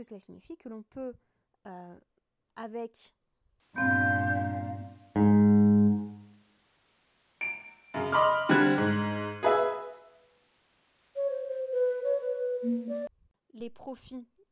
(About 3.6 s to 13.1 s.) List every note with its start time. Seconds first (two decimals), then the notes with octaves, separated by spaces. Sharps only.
3.76 G2 A#2 B3 C4 F5 G6
5.16 G#2
7.41 D7
7.94 F#2 C#3
8.12 D#5 B5 C6 D6 F6
8.49 D3 G3 C4 F#6 G#6
8.78 G#2
9.43 G#4 B4 E5
11.16 C#5
11.30 C5
11.47 C5
11.72 B4
12.04 C#5
12.21 B4
12.62 A#3
12.89 D5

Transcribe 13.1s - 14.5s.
les profits